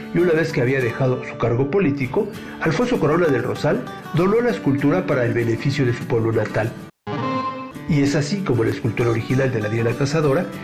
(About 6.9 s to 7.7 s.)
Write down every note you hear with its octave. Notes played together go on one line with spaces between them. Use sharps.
G#2
D3
A#2
C4